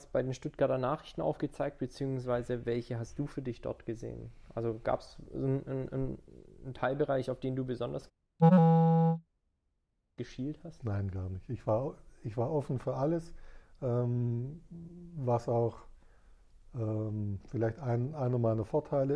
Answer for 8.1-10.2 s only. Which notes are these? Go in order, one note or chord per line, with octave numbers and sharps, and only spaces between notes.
E3
F#3
E3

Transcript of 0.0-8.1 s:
bei den Stuttgarter Nachrichten aufgezeigt, beziehungsweise welche hast du für dich dort gesehen? Also gab es einen, einen, einen, Teilbereich, auf den du besonders